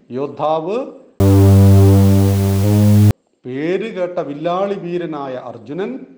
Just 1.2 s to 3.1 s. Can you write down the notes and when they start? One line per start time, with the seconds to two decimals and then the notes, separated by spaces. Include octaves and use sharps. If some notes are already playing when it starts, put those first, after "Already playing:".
Already playing: G2
2.63 G#2